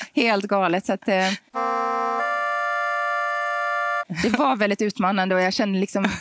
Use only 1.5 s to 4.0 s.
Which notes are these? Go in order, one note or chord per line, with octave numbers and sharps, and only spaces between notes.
A#3 C4
D5 F5